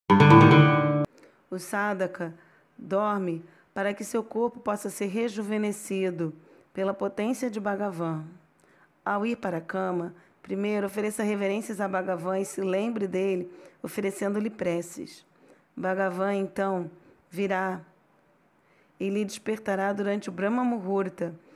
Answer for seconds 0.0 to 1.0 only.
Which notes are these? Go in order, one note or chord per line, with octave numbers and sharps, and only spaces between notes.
G2
D3
A2
D#3
D3